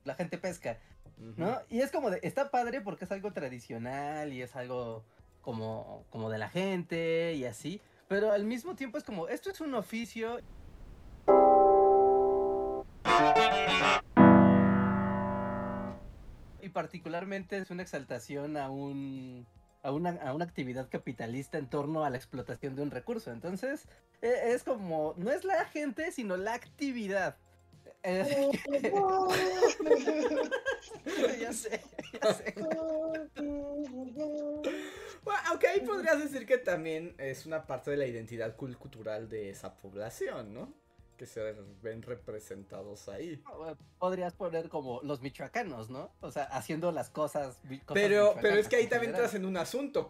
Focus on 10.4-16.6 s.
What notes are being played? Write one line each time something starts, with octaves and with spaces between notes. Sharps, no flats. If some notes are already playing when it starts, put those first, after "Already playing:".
G3 C4 E4 G#4
A2 B3 F4
D3
A3 A4
G3
F#3 C#4
F#2 C#3 G3
G2 B2 E3 B3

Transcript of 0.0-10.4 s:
la gente pesca. ¿no? Y es como de, está padre porque es algo tradicional y es algo como, como de la gente y así. Pero al mismo tiempo es como, esto es un oficio